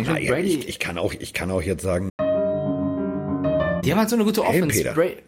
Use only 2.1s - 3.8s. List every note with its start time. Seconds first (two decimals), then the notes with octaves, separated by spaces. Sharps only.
2.19 F#2 D#5
2.35 G3
2.50 D3
2.66 F#2
2.82 F#2
2.97 G3
3.13 D3
3.28 F#2
3.44 D#2 D#5
3.60 F3 D5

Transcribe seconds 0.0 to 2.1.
Ich, naja, Brady, ich, ich, kann auch, ich kann auch jetzt sagen.